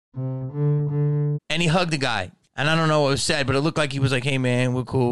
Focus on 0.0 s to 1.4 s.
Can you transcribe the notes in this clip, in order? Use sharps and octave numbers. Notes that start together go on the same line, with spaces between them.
C3
D3
D3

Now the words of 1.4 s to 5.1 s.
and he hugged the guy. And I don't know what was said, but it looked like he was like, hey, man, we're cool.